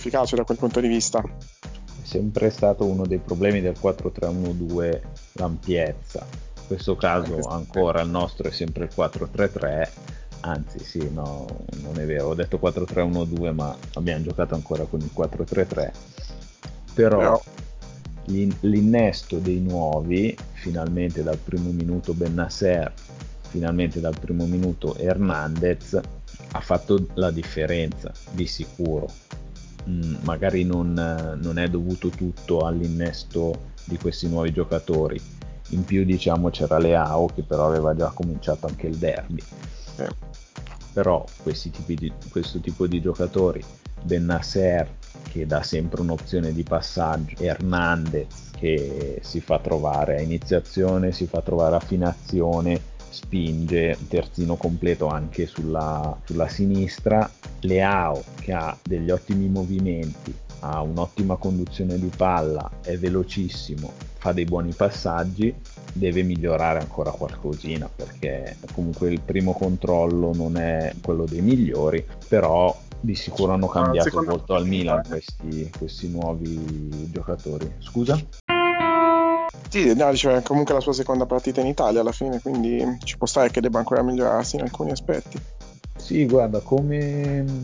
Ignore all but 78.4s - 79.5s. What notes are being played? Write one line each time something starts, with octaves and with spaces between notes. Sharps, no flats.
F4
E4